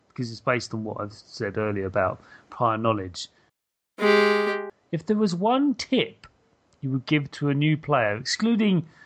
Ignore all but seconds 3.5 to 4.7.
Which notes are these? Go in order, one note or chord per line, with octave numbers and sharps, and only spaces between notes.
G#3 G4